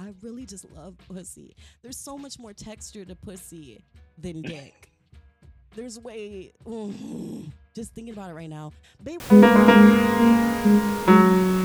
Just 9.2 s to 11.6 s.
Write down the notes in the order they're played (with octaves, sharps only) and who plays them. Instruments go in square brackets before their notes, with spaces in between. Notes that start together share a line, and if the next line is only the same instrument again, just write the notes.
[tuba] G#3 [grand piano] B3
[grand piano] A#3
G#3
A#3
[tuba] G#3
A#3
G#3
[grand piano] F#3 [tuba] G#3